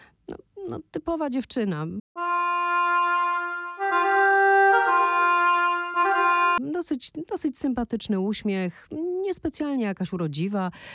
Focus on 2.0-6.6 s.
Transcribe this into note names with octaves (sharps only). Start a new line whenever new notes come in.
F4
G4
F4
G4
A#4
G4
F4
F4
G4
F4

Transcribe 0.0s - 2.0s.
no, no, typowa dziewczyna.